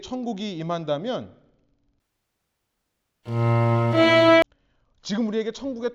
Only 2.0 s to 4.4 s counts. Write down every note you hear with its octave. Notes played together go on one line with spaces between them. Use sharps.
A#2
E4